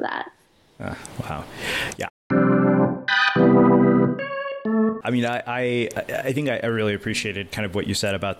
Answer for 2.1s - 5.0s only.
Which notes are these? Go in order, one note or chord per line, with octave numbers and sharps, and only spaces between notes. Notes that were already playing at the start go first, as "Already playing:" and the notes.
C3 F3 G3 C4 D4
G5 B5 D#6 F#6 G6 A6
C3 E3 G3 B3
C#5
A3